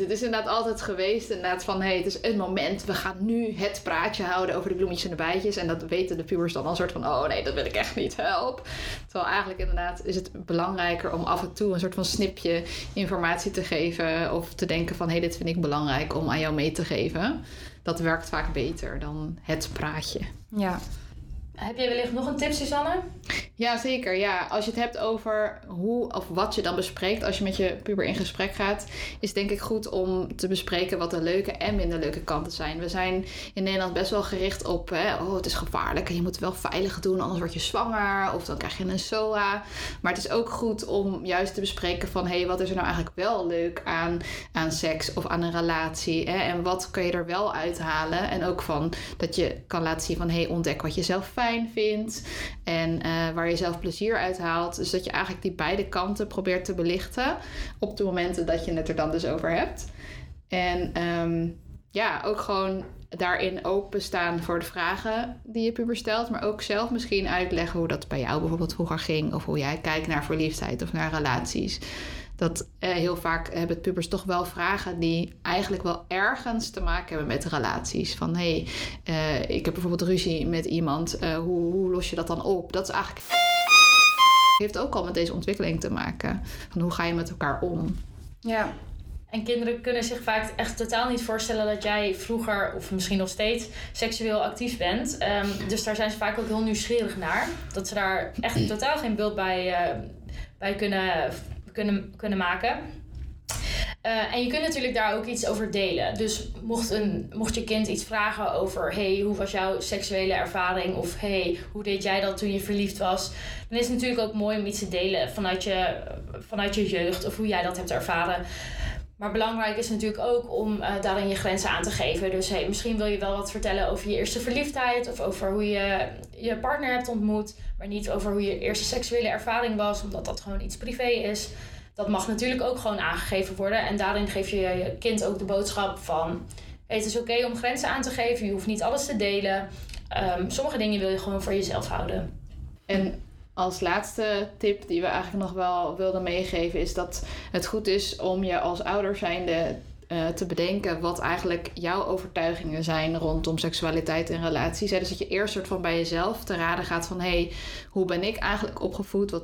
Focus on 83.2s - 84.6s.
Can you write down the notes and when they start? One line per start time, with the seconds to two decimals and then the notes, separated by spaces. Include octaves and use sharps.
83.30 F5
83.69 D#6
84.18 C6